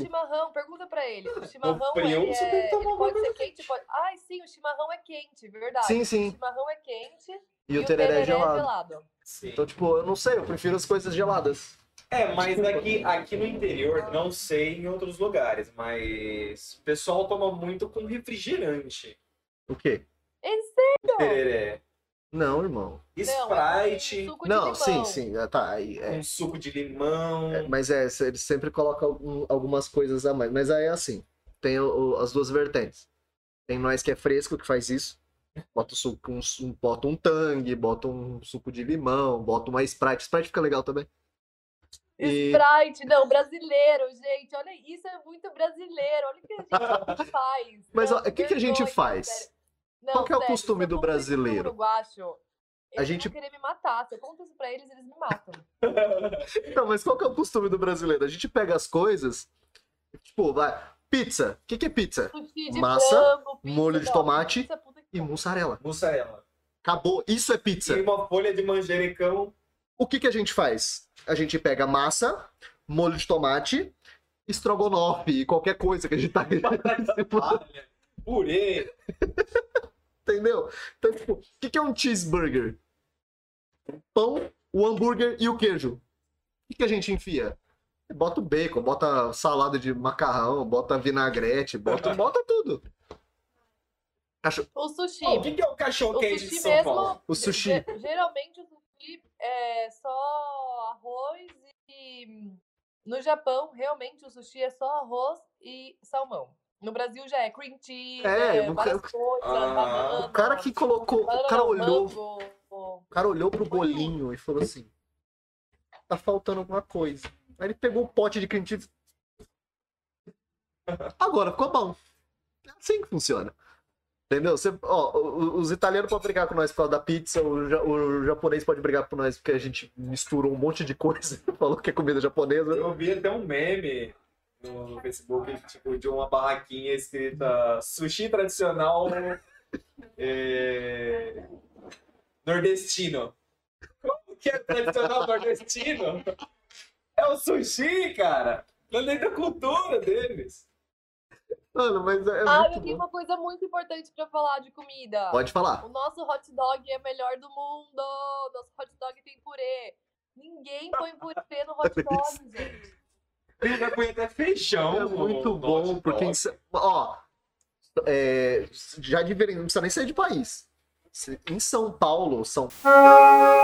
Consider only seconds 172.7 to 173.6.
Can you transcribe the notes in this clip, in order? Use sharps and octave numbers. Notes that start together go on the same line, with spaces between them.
C#4
G#4 C#5 G#5
C#4
G#4 C#5 G#5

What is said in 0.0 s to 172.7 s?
chimarrão, pergunta pra ele. O chimarrão frio, ele, você é, tem que tomar ele pode ser quente, pode. Ai, sim, o chimarrão é quente, verdade. Sim, sim. O chimarrão é quente E o tereré é gelado. Sim. Então, tipo, eu não sei, eu prefiro as coisas geladas. É, mas aqui, aqui no interior, não sei em outros lugares, mas o pessoal toma muito com refrigerante. O quê? Sério? Tereré. Não, irmão. Não, é Sprite, suco de Não, limão. sim, sim. ah, Tá, aí. É, com suco de limão. É, mas é, eles sempre colocam algum- algumas coisas a mais. Mas aí é assim: tem o- as duas vertentes. Tem nós que é fresco que faz isso. Bota, o suco, um, um- bota um tangue, bota um suco de limão, bota uma Sprite. Sprite fica legal também. E- Sprite, não, brasileiro, gente. Olha, isso é muito brasileiro. Olha o que a gente faz. Mas o que, que a gente faz? sério. Não, Qual que é o sério, costume se eu do brasileiro? Uruguacho, A eles gente- vão querer me matar. Se eu conto isso pra eles, eles me matam. Não, mas qual que é o costume do brasileiro? A gente pega as coisas, tipo, vai, pizza. O que, que é pizza? Massa, frango, pizza, molho de não, tomate pizza, E mussarela. Mussarela. Acabou. Isso é pizza. E uma folha de manjericão. O que, que a gente faz? A gente pega massa, molho de tomate, estrogonofe e qualquer coisa que a gente tá palha, purê. Entendeu? Então, tipo, o que, que é um cheeseburger? Pão, o hambúrguer e o queijo. O que, que a gente enfia? Bota o bacon, bota salada de macarrão, bota vinagrete, bota, bota tudo. Cacho- O sushi. Pô, o que, que é o cachorro quente de sushi São mesmo. Paulo? O sushi. ge- Geralmente o sushi é só arroz e. No Japão, realmente o sushi é só arroz e salmão. No Brasil já é cream cheese, É, é, o várias cara- coisas, Ah, banana. O cara que colocou. O cara olhou. mango. O cara olhou pro bolinho e falou assim: tá faltando alguma coisa. Aí ele pegou o pote de cream cheese. Agora ficou bom. É assim que funciona. Entendeu? Você, ó, os italianos podem brigar com nós por causa da pizza, o, o japonês pode brigar com nós porque a gente misturou um monte de coisa. Falou que é comida japonesa. Eu vi até um meme no, Facebook, tipo, de uma barraquinha escrita sushi tradicional é, nordestino. Como que é tradicional nordestino? É o sushi, cara! Tá dentro da cultura deles. Mano, mas é, é Ah, eu tenho bom. uma coisa muito importante pra falar de comida. Pode falar. O nosso hot dog é melhor do mundo. Nosso hot dog tem purê. Ninguém põe purê no hot dog, gente. Ele já põe até feijão. É muito no bom, hot porque. Sa- Ó, é, já diferente, não precisa nem sair de país. Em São Paulo, São